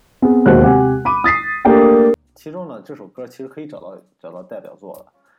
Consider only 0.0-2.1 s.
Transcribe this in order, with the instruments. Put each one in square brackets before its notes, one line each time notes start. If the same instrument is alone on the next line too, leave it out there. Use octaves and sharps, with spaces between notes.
[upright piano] B3 C4 G#4
E1 D#2 G#3 F#4 C5 F#6
C3 G4 F#5 G#5
B5 D6 D#7
D#6 A6 B6 C7
A3 A#3 D4 G4 A#4 G5